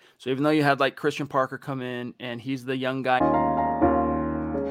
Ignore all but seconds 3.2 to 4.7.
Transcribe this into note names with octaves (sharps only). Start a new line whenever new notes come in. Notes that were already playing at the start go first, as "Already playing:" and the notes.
Already playing: D#2 D#3 C#4 F4 D#5 G#5
F5 A#5
F5 A#5
D#2 D#3 C#4 F4
G#3 C#4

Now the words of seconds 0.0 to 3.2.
So even though you had like Christian Parker come in and he's the young guy